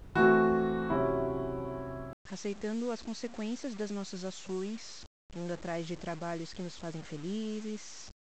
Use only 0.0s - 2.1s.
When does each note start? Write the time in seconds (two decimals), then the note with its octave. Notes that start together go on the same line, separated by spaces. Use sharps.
0.15 E3 A3 C4 F#4
0.90 C3 F#3 C#4 E4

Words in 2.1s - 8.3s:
aceitando as consequências das nossas ações, indo atrás de trabalhos que nos fazem felizes.